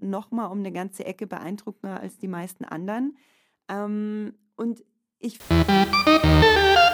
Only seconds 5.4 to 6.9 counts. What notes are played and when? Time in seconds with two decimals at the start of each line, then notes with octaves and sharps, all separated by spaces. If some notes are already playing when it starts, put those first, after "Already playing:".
5.51 E2
5.69 G3
5.93 D6
6.07 D#4
6.23 D#2
6.42 A4
6.56 G4
6.76 F5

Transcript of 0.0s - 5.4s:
nochmal um eine ganze Ecke beeindruckender als die meisten anderen. Ähm, und ich